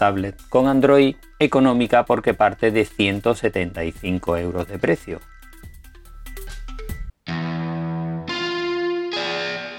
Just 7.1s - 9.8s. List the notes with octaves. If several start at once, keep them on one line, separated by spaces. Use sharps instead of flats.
E2
F4
G#4 D5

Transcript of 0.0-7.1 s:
tablet con Android económica porque parte de 175 euros de precio.